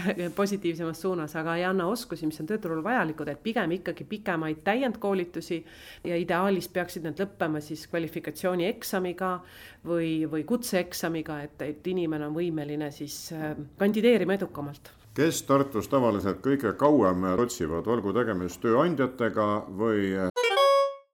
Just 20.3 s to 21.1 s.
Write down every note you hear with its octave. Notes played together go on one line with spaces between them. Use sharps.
B4
A#4
G4
C#5